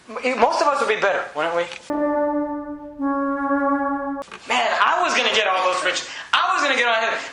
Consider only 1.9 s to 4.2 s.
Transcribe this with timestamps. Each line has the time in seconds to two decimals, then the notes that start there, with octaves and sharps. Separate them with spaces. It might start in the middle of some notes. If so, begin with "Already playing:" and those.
Already playing: D4
2.99 C#4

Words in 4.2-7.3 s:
Man, I was going to get all those riches. I was going to get all that.